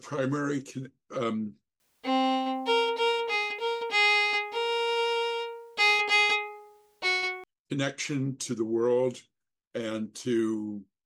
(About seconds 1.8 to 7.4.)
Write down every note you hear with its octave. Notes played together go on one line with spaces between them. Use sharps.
C4
A#4
A#4
G#4
A#4
G#4
A#4
G#4
G#4
F#4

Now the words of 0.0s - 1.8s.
primary con- um,